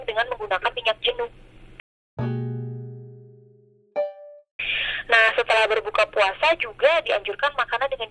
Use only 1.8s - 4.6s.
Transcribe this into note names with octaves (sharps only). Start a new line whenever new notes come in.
B2 G#3 A#3 F#4 G4
D5 G5